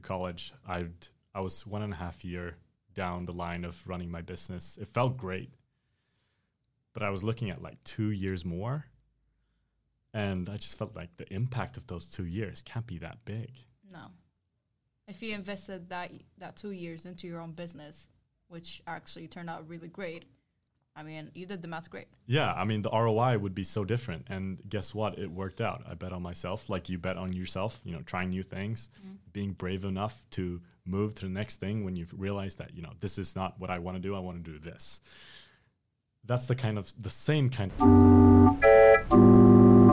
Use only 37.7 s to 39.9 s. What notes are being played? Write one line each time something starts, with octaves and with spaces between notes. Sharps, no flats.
F#2 B3 D4 G4
A4 C#5 E5 G5
A2 G3 B3 F4 G4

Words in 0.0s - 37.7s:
college, I'd I was one and a half year down the line of running my business. It felt great, but I was looking at like two years more, and I just felt like the impact of those two years can't be that big. No. If you invested that that two years into your own business, which actually turned out really great, I mean, you did the math great. Yeah, I mean the ROI would be so different, and guess what? It worked out. I bet on myself, like you bet on yourself. You know, trying new things, being brave enough to move to the next thing when you realize that you know this is not what I want to do. I want to do this. That's the kind of the same kind